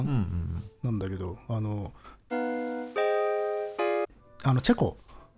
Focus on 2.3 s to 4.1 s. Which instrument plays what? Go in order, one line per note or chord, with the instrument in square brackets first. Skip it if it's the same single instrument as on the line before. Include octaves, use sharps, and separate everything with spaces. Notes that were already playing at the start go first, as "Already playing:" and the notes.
Already playing: [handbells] B3 D#4 B4 F5
G#4 C5 D#5 G5
F4 G#4 D5 F5 G#5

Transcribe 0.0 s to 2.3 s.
うんうんなんだけど、あの、